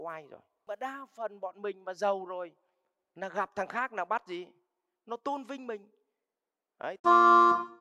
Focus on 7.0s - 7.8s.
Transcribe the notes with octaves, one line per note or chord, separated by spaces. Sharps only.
A#3 F4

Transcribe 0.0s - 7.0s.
oai rồi. Và đa phần bọn mình mà giàu rồi là gặp thằng khác là bắt gì? Nó tôn vinh mình. Đấy,